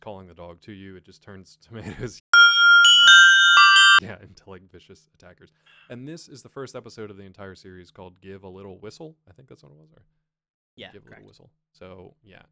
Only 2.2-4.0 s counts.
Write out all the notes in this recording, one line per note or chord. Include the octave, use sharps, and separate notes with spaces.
F6
F#7
G6
D6
G7